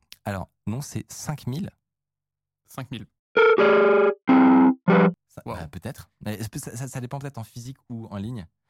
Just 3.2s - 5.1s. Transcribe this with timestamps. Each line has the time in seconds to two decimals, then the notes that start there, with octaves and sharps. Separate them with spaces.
3.37 A4 A#4
3.58 G4 G#4 D5
4.29 C4 E4 G#4
4.88 F3 G3 B4